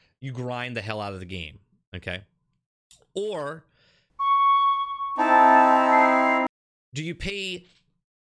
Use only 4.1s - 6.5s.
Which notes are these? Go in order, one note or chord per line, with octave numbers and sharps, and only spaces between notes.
C#6
C4 D#4 E4 A5
A5
C7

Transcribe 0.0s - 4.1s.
you grind the hell out of the game. Okay, or